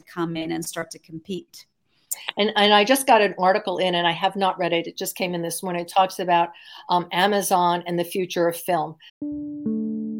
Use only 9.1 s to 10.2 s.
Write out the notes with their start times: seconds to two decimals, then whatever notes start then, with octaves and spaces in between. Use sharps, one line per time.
9.22 D4
9.66 A3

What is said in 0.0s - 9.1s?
come in and start to compete. And, and I just got an article in, and I have not read it. It just came in this morning. It talks about um, Amazon and the future of film.